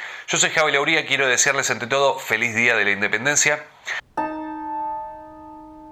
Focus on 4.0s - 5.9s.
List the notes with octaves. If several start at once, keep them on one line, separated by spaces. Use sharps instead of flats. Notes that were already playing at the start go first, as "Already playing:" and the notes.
D#4 A5